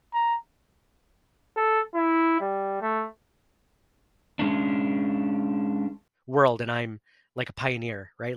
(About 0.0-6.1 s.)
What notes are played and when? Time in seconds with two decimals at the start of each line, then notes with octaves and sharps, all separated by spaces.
0.14 A#5
1.56 A4
1.95 E4
2.40 G3
2.81 A3
4.39 G#3 C#4 D4